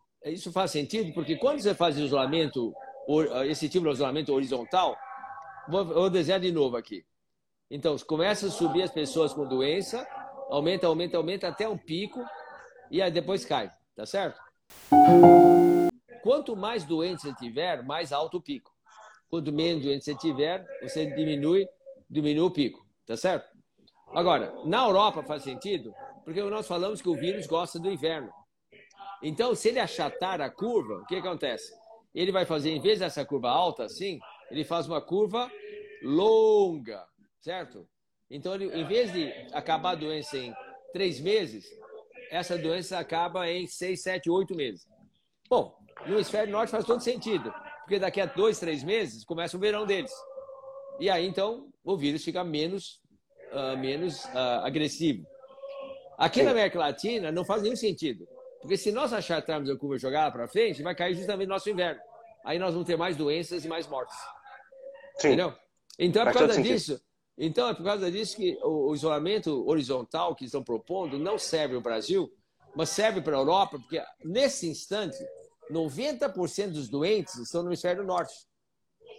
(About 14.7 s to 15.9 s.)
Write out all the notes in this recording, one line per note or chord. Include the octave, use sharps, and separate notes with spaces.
D4 F#5
F3
F3 F5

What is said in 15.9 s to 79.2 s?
Quanto mais doente você tiver, mais alto o pico. Quanto menos doente você tiver, você diminui, diminui o pico, tá certo? Agora, na Europa faz sentido, porque nós falamos que o vírus gosta do inverno. Então, se ele achatar a curva, o que acontece? Ele vai fazer, em vez dessa curva alta assim, ele faz uma curva longa, certo? Então, ele, em vez de acabar a doença em três meses, essa doença acaba em seis, sete, oito meses. Bom, no hemisfério norte faz todo sentido, porque daqui a dois, três meses começa o verão deles. E aí, então, o vírus fica menos, uh, menos uh, agressivo. Aqui na América Latina não faz nenhum sentido, porque se nós achatarmos a curva jogada para frente, vai cair justamente no nosso inverno. Aí nós vamos ter mais doenças e mais mortes. Sim. Entendeu? Então, é por causa disso, então, é por causa disso que o, isolamento horizontal que estão propondo não serve no Brasil, mas serve para a Europa, porque nesse instante, 90% dos doentes estão no hemisfério norte.